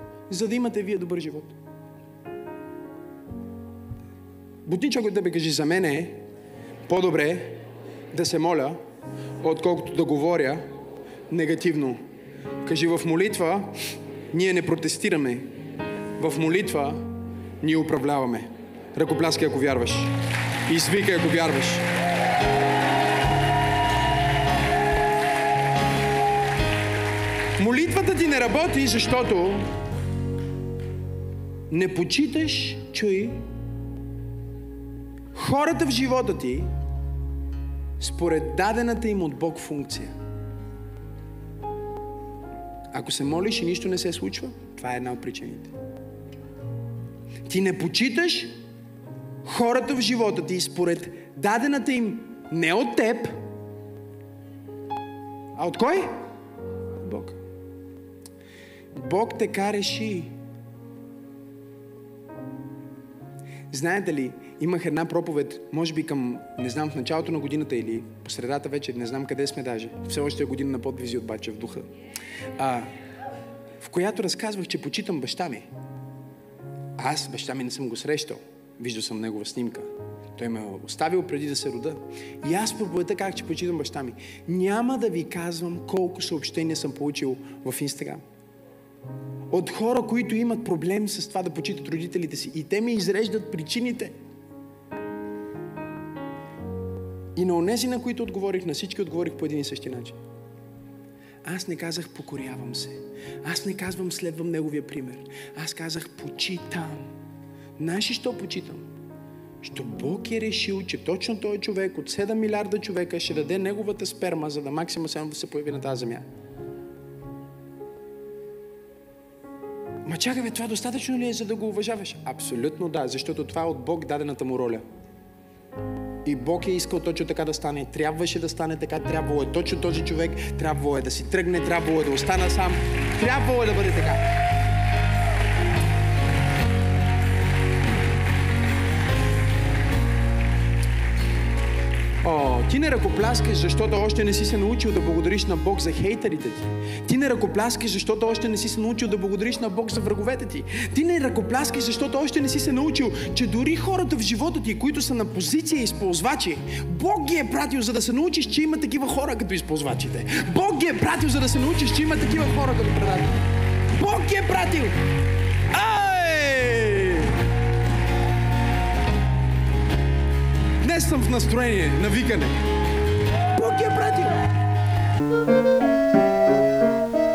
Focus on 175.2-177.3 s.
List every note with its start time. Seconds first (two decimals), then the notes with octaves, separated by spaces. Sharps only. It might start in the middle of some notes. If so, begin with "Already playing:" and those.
Already playing: D3
175.30 A#4
175.47 A#3 C5
175.63 C5
175.80 C#4 E5 F#5
176.14 G3
176.47 C#3
176.81 A#3
177.13 D#4 E5